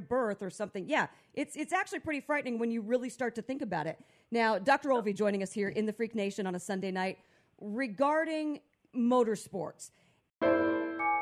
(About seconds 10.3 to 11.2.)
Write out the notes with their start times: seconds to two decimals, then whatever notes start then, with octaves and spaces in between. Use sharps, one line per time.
10.42 E4 G#4 A#4 C5 D5 A5
10.99 G#5 D6 C#7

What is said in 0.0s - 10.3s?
birth or something. Yeah, it's it's actually pretty frightening when you really start to think about it. Now, Dr. Olvey joining us here in the Freak Nation on a Sunday night regarding motorsports.